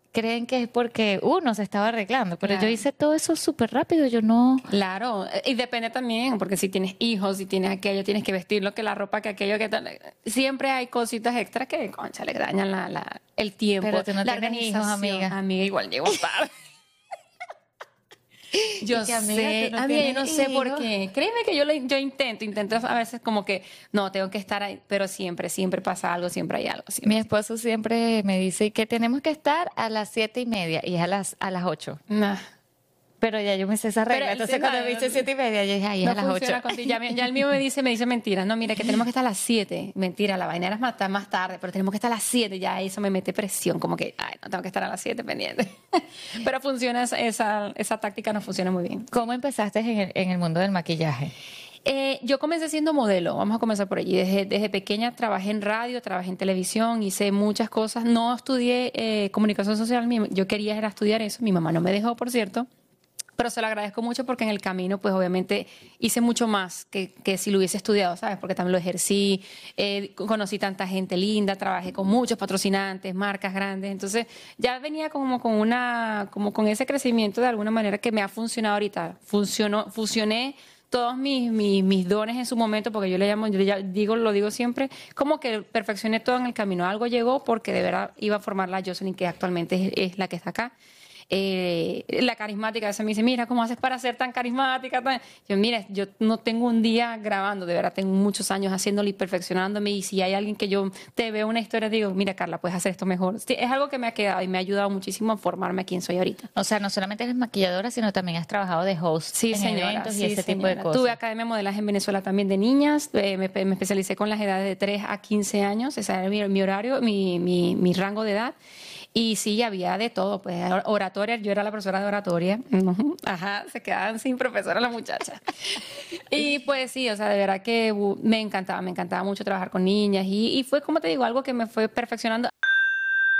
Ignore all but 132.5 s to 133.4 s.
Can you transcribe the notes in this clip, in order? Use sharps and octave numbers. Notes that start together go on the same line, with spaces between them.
G6